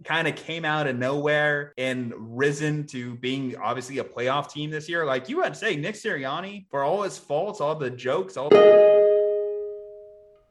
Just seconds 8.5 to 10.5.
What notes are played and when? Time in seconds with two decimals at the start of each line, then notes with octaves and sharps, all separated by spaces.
8.51 G#4 D#5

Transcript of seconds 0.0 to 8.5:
kind of came out of nowhere and risen to being obviously a playoff team this year. Like you had to say, Nick Sirianni, for all his faults, all the jokes, all